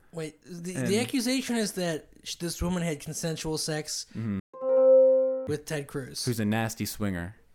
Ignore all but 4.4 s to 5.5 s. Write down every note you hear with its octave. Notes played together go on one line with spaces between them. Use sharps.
C5
C4
A#4
C4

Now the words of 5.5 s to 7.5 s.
with Ted Cruz. Who's a nasty swinger?